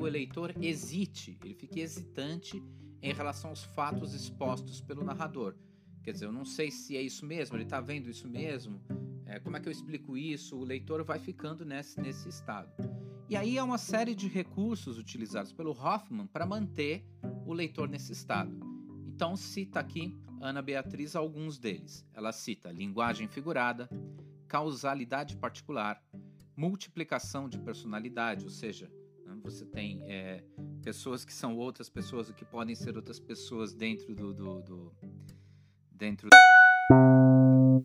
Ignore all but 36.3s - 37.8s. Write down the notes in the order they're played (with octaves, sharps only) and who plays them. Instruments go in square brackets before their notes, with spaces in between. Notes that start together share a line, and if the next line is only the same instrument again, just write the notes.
[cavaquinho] F#5
[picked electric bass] C3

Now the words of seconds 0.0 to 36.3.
o eleitor hesite, ele fique hesitante em relação aos fatos expostos pelo narrador. Quer dizer, eu não sei se é isso mesmo, ele está vendo isso mesmo, é, como é que eu explico isso? O leitor vai ficando nesse, nesse estado. E aí é uma série de recursos utilizados pelo Hoffman para manter o leitor nesse estado. Então cita aqui Ana Beatriz alguns deles. Ela cita linguagem figurada, causalidade particular, multiplicação de personalidade, ou seja, você tem é, pessoas que são outras pessoas, que podem ser outras pessoas dentro do, do, do dentro